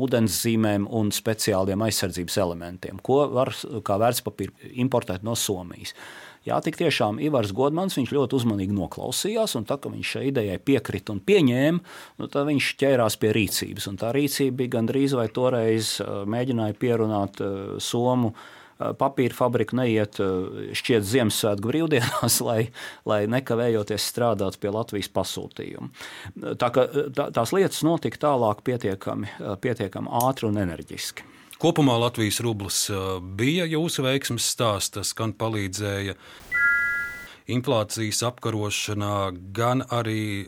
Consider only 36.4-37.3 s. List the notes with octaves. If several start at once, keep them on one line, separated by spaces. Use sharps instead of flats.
F6 G#6 B6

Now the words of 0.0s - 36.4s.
ūdens zīmēm un speciāliem aizsardzības elementiem, ko var kā vērtspapīru importēt no Somijas. Jā, tik tiešām Ivars Godmans ļoti uzmanīgi noklausījās, un tā kā viņš šai idejai piekrita un pieņēma, nu, tad viņš ķērās pie rīcības. Un tā rīcība bija gandrīz vai toreiz mēģināja pierunāt Somu papīra fabrika neiet šķiet Ziemassvētku brīvdienās, lai, lai nekavējoties strādātu pie Latvijas pasūtījuma. Tā, ka, tā, tās lietas notika tālāk pietiekami, pietiekami ātri un enerģiski. Kopumā Latvijas rublis bija jūsu veiksmes stāsts, tas gan palīdzēja